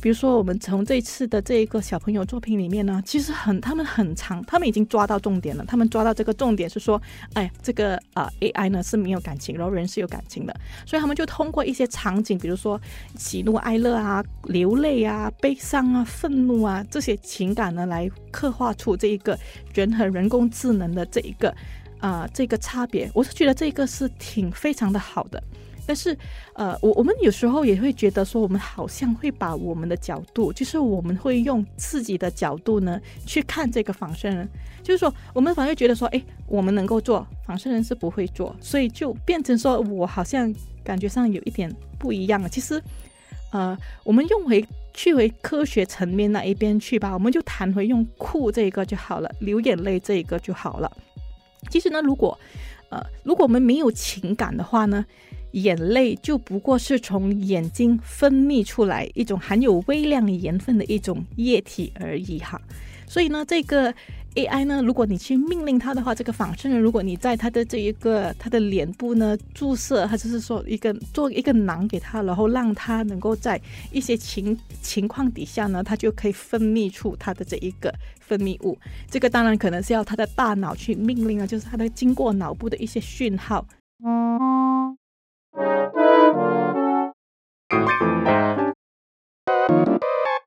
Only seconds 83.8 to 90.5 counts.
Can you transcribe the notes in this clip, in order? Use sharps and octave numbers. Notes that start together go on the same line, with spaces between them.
A#3
C4
C#3 G3 C#4 D#4
D#4 E4 A4 B4
D3 F#3 A#3 F4
C#4 F#4 A4
G#1 A2 F#4 D#6 C7 D7
C6 D6 G6 A6 C#7 D#7
F2 E3 A3 D6
G#2 C5 D#5 E5 G5 A#5
C#4 D4 G4 G#5 A5
F#4 B4 C5 D#5 F#5
D#3 F3 A#3 D#4 F4 C#5
G3 A#3 C#4 D4 E4 F4
B4 C5 D5 D#5
C5 G#5 A5 C#6